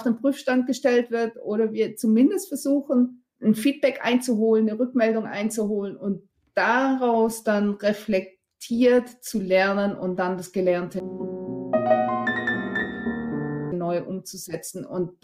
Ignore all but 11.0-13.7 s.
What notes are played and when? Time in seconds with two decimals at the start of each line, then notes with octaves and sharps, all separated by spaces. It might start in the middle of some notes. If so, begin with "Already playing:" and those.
Already playing: C2 F#3
11.20 F#3
11.47 C3
11.73 A#2 D#5
11.86 F#5
11.90 D#5
12.00 A#2
12.08 C6
12.27 A#2 A6
12.36 A#6
12.47 A6
12.53 C2
12.75 A6
12.79 D#2 A#6
13.05 D#2
13.32 D3